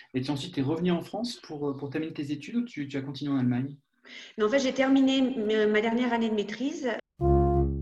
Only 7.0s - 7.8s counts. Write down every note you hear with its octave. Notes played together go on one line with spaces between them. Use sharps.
C#2 F4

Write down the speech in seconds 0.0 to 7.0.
et tu ensuite es revenu en France pour, euh, pour terminer tes études ou tu, tu as continué en Allemagne? En fait, j'ai terminé ma dernière année de maîtrise.